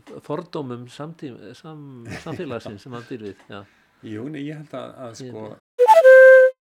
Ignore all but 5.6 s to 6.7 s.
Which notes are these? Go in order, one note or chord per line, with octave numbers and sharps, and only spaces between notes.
B4
A5
E5
C5